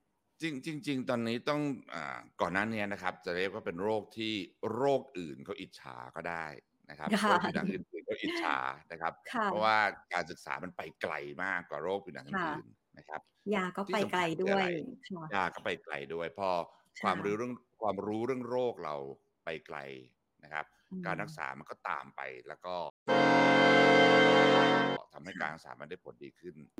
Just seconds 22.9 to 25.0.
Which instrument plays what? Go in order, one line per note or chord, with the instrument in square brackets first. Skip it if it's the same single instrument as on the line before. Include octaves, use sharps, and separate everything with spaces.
[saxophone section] C#3 F#3 A#3 D#4 A4 C5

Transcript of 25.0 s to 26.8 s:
ทำให้การรักษามันได้ผลดีขึ้น